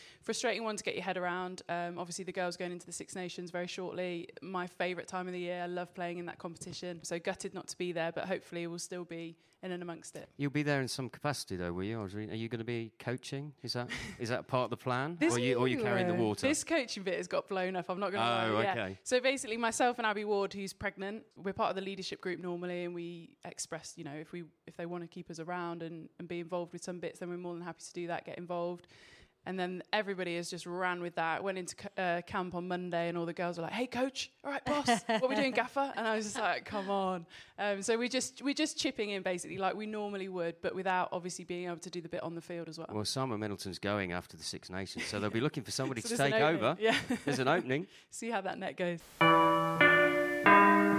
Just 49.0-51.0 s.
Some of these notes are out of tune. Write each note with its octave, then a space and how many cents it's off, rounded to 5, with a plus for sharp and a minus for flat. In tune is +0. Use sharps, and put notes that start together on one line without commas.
E3 -15 D5 -15
D4 +0 F4 +35 D5 -20
G3 +40 D#4 +0 F5 -45